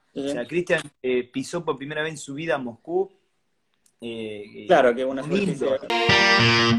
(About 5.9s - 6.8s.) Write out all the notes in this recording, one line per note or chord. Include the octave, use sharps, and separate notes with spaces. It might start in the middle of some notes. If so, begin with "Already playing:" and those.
Already playing: A#3 F4 A#4
G3
A#2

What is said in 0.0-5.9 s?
O sea, Cristian eh, pisó por primera vez en su vida a Moscú eh, claro, que una